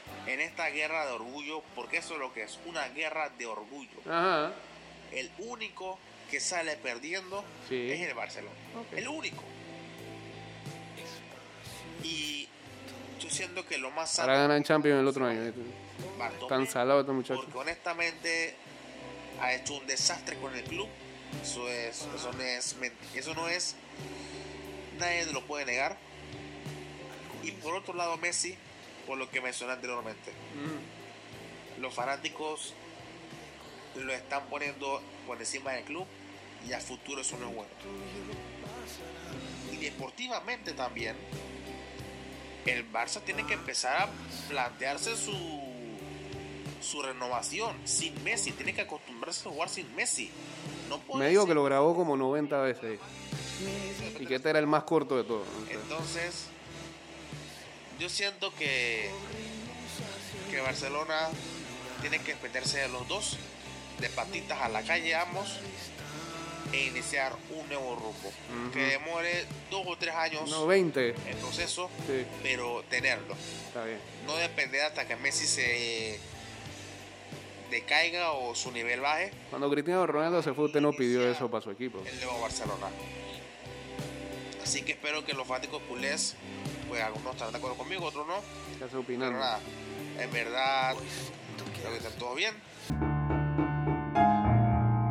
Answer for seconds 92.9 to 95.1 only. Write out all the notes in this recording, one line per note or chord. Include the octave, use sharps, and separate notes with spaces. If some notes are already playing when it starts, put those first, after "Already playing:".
Already playing: D2 D3
D3
D3
D3
D3
G#2 F5 G#5
A#1
A#1